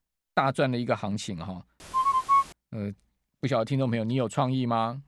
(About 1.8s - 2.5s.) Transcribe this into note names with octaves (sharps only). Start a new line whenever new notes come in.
C6
C#6
C6
C#6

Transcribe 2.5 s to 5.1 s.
呃，不晓得听众朋友你有创意吗？